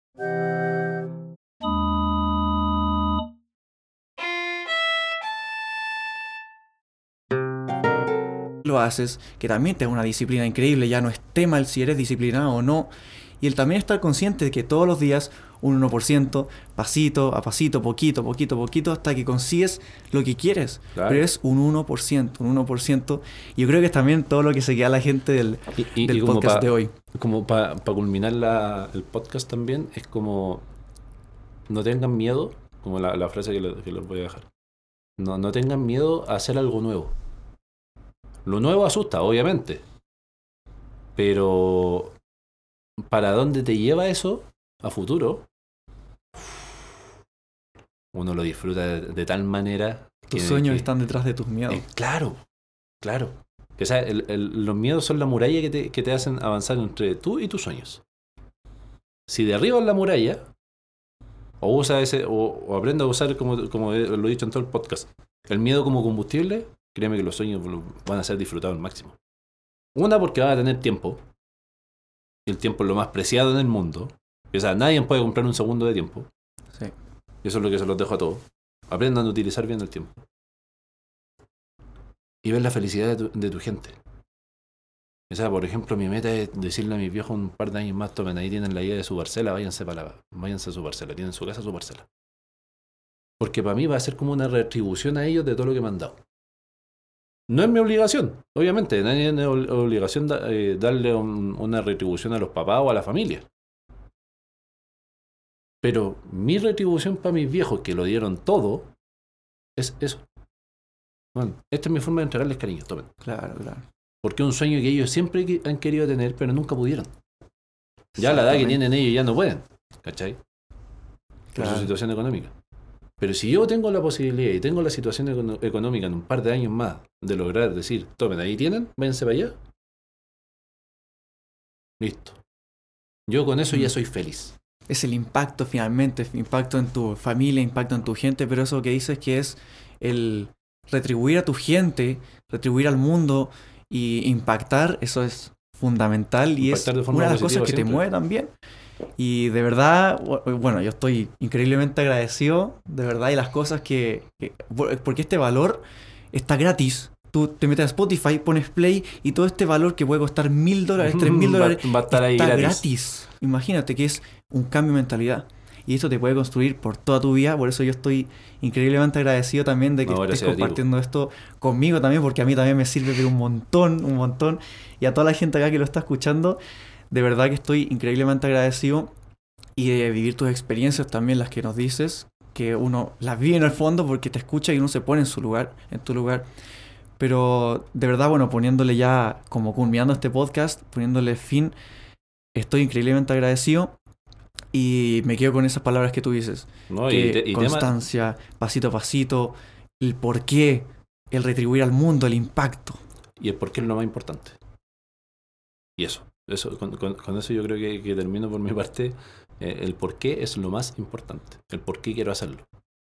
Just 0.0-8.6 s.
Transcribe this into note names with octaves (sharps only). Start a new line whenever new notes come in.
C3 E3 G4 D#5 F#5 G6
D#2 G#3 D4 B5 D#6
F4
E5
A5
C3
F#3 F5 G5
B2 D3 F#3 A#4
C3 F#3 A4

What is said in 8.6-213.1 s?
lo haces, que también te da una disciplina increíble, ya no es tema el si eres disciplinado o no. Y el también estar consciente de que todos los días un 1%, pasito a pasito, poquito, poquito, poquito, hasta que consigues lo que quieres. Claro. Pero es un 1%, un 1%. Y yo creo que es también todo lo que se queda la gente del, Y, y- del y como podcast pa- de hoy. como para culminar la- el podcast también, es como no tengan miedo, como la, la frase que, le- que les voy a dejar. No, no tengan miedo a hacer algo nuevo. Lo nuevo asusta, obviamente. Pero para dónde te lleva eso a futuro, uno lo disfruta de, de tal manera. Tus que- sueños que- están detrás de tus miedos. eh, claro, claro. Que, o sea, el- el- los miedos son la muralla que te, que te hacen avanzar entre tú y tus sueños. Si derribas la muralla, o usa ese, o, o aprende a usar, como, como lo he dicho en todo el podcast, el miedo como combustible, créeme que los sueños van a ser disfrutados al máximo. Una, porque vas a tener tiempo. Y el tiempo es lo más preciado en el mundo. O sea, nadie puede comprar un segundo de tiempo. Sí. Y eso es lo que se los dejo a todos. Aprendan a utilizar bien el tiempo. Y ver la felicidad de tu, de tu gente. O sea, por ejemplo, mi meta es decirle a mis viejos un par de años más, tomen, ahí tienen la idea de su parcela, váyanse para la- váyanse a su parcela, tienen su casa, su parcela. Porque para mí va a ser como una retribución a ellos de todo lo que me han dado. No es mi obligación, obviamente, nadie tiene obligación da- eh, darle un- una retribución a los papás o a la familia. Pero mi retribución para mis viejos que lo dieron todo es eso. Bueno, esta es mi forma de entregarles cariño, tomen. Claro, claro. Porque es un sueño que ellos siempre han querido tener, pero nunca pudieron. Ya la edad que tienen ellos ya no pueden. ¿Cachai? Por Claro. su situación económica. Pero si yo tengo la posibilidad y tengo la situación econo- económica en un par de años más de lograr decir, tomen, ahí tienen, váyanse para allá. Listo. Yo con eso ya Mm. soy feliz. Es el impacto finalmente, impacto en tu familia, impacto en tu gente, pero eso que dices que es el retribuir a tu gente, retribuir al mundo y impactar, eso es fundamental y Impactar es una de las cosas que te mueve también. Y de verdad, bu- bueno, yo estoy increíblemente agradecido, de verdad, y las cosas que, que- porque este valor está gratis. Tú te metes a Spotify, pones play y todo este valor que puede costar mil dólares, tres mil dólares, está gratis. gratis. Imagínate que es un cambio de mentalidad. Y esto te puede construir por toda tu vida. Por eso yo estoy increíblemente agradecido también de que estés compartiendo esto conmigo también, porque a mí también me sirve pero un montón, un montón. Y a toda la gente acá que lo está escuchando, de verdad que estoy increíblemente agradecido. Y de vivir tus experiencias también, las que nos dices, que uno las vive en el fondo porque te escucha y uno se pone en su lugar, en tu lugar. Pero de verdad, bueno, poniéndole ya, como culminando este podcast, poniéndole fin, estoy increíblemente agradecido y me quedo con esas palabras que tú dices. ¿no? que Y, te- y tema- constancia, pasito a pasito, el por qué, el retribuir al mundo, el impacto. y el por qué es lo más importante. Y eso, eso con, con- con eso yo creo que, que termino por mi parte. Eh, el por qué es lo más importante. El por qué quiero hacerlo.